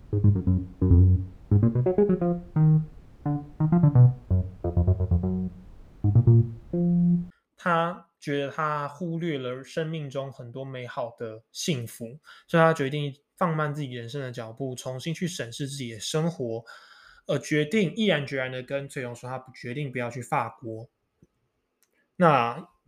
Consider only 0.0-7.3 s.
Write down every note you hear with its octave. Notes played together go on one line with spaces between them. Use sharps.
G#2
G#2
F#2
F#2
F#2
F2
F#2
G#2
A#2
B2
F#3
G#3
F#3
F3
D#3
D3
D#3
F3
D3
B2
F#2
F2
F2
F#2
F#2
F2
F#2
G#2
A#2
A#2
F3